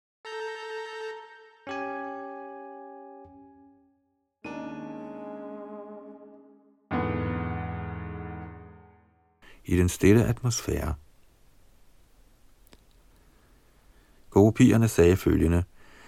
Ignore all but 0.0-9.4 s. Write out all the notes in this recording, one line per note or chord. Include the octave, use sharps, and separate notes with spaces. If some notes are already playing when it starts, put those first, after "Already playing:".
A4 A#5 G6
C#4 G4 G#5
D#2 G#3 C#4 D4 D#7
E2 G#2 D3 B3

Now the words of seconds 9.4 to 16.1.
i den stille atmosfære. Gopierne sagde følgende,